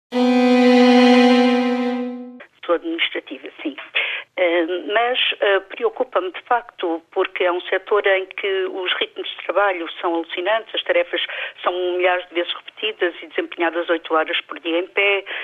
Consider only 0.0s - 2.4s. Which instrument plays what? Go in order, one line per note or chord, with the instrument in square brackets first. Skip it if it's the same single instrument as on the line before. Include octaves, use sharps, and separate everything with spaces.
[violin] B3 C4